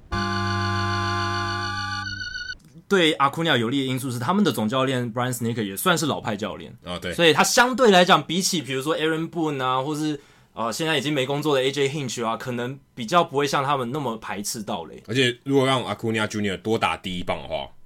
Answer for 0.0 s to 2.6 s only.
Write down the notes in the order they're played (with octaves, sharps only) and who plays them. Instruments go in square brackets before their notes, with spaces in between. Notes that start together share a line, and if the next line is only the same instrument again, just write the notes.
[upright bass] G2 [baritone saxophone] F4 [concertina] G#5 D6 [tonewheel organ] F#6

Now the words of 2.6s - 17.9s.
对阿库尼亚有利的因素是，他们的总教练 Brian Snitker 也算是老派教练啊，对，所以他相对来讲，比起比如说 Aaron Boone 啊，或是 啊、呃、现在已经没工作的 AJ Hinch 啊，可能比较不会像他们那么排斥盗垒。而且如果让阿库尼亚 Junior 多打第一棒的话，